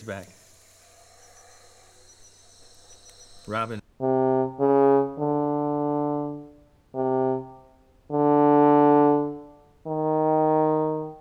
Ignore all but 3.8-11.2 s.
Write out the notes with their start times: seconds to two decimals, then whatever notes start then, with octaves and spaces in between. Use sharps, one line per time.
4.01 C3
4.60 C#3
5.19 D3
6.95 C3
8.12 D3
9.87 D#3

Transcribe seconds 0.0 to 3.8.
back? Robin